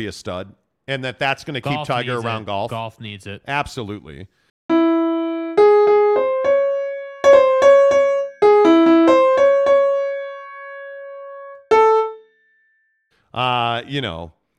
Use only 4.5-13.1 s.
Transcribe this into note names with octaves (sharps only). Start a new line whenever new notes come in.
E4
G#4
G#4
C5
C#5
C#5
C5
C#5
C#5
G#4
E4
E4
C5
C#5
C#5
A4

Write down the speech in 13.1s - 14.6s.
Uh, you know,